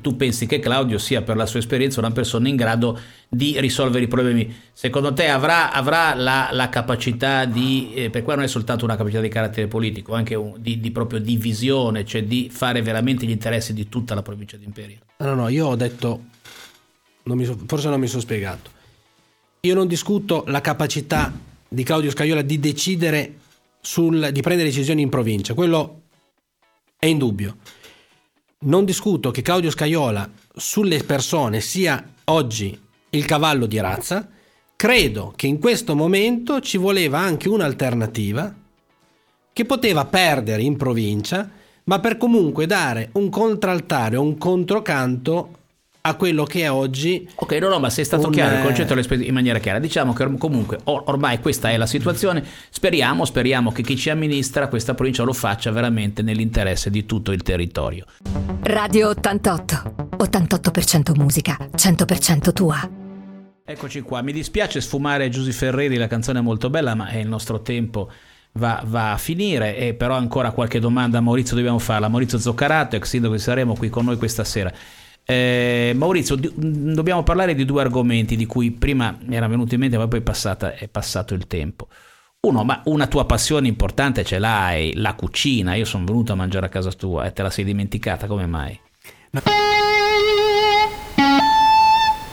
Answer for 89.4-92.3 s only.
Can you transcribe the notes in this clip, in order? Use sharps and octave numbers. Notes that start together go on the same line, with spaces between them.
G#4
C#4
A5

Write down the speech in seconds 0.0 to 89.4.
tu pensi che Claudio sia per la sua esperienza una persona in grado di risolvere i problemi. Secondo te avrà, avrà la, la, capacità di, eh, per qua non è soltanto una capacità di carattere politico, anche un, di, di, proprio di visione, cioè di fare veramente gli interessi di tutta la provincia di Imperia? No, no, io ho detto, non so, forse non mi sono spiegato, io non discuto la capacità di Claudio Scaiola di decidere sul, di prendere decisioni in provincia, quello è indubbio. Non discuto che Claudio Scaiola sulle persone sia oggi il cavallo di razza, credo che in questo momento ci voleva anche un'alternativa che poteva perdere in provincia, ma per comunque dare un contraltare, un controcanto a quello che è oggi. Ok, no, no, ma sei stato un, chiaro, il concetto in maniera chiara. Diciamo che comunque or- ormai questa è la situazione. Speriamo, speriamo che chi ci amministra questa provincia lo faccia veramente nell'interesse di tutto il territorio. Radio 88, 88% musica, 100% tua. Eccoci qua, mi dispiace sfumare Giusy Ferreri, la canzone è molto bella, ma è il nostro tempo. Va, va, a finire e però ancora qualche domanda a Maurizio dobbiamo farla. Maurizio Zoccarato, ex sindaco di Saremo, qui con noi questa sera. Eh, Maurizio, di, dobbiamo parlare di due argomenti di cui prima mi era venuto in mente, ma poi è, passata, è passato il tempo. Uno, ma una tua passione importante ce l'hai, la cucina. Io sono venuto a mangiare a casa tua e te la sei dimenticata, come mai? No,